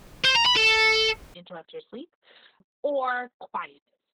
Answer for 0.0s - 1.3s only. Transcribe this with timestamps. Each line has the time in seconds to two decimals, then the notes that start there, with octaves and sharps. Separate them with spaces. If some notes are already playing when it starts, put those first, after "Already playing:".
0.25 C5
0.36 A#5
0.46 B5
0.57 A4